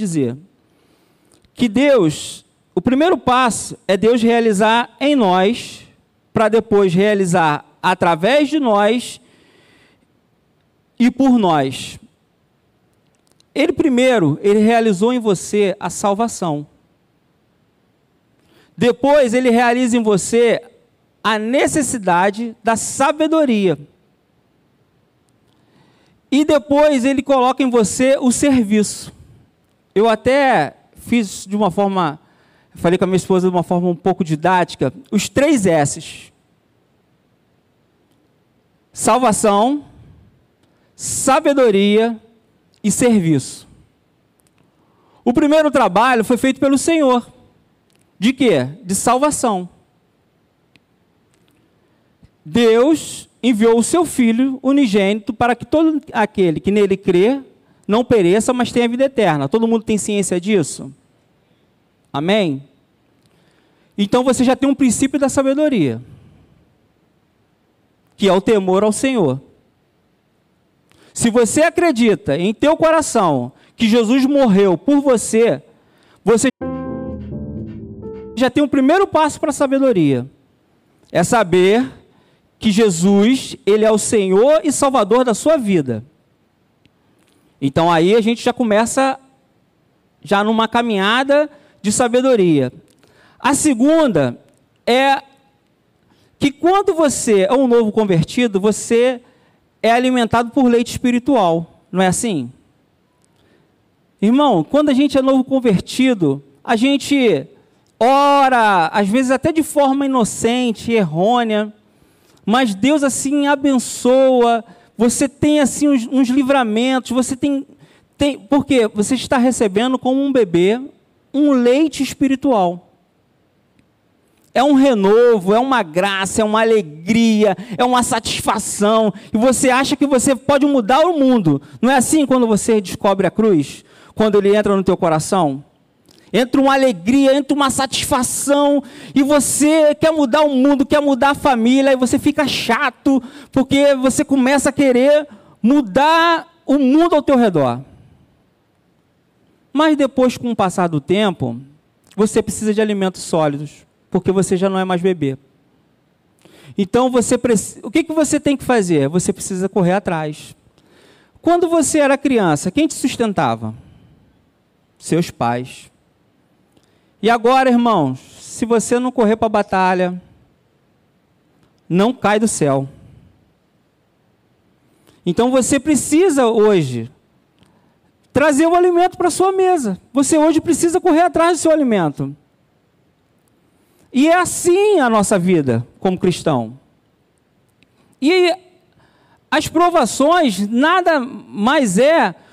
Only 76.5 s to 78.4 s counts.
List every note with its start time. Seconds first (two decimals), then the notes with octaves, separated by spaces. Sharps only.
76.61 E2 C4 C5
76.85 C3 E3 A3
77.07 E1
77.31 D2 D3 A3 D4
77.55 A1
77.79 G2 G3
78.02 C2 A4